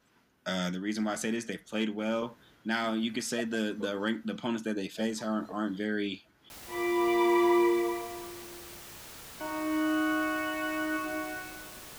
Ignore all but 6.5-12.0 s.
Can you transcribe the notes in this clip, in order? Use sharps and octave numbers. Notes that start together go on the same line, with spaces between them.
A#3 F4 B5 D6
D#4 F#4